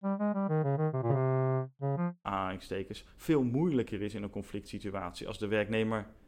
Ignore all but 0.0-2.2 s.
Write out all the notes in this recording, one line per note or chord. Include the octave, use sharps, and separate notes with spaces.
G3
G#3
G3
D#3
C#3
D#3
C3
A#2
C#3
C3
C#3
F3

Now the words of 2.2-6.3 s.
aanhalingstekens veel moeilijker is in een conflict situatie als de werknemer